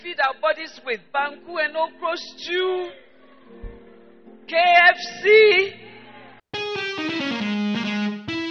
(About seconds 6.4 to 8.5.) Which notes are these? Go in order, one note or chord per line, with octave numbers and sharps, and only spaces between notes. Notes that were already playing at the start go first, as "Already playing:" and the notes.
G#4
G4
D#4
E4
C#4
A#3
G#3
A#3
G#3
E4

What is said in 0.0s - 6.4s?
feed our bodies with? Banku and okra stew, KFC,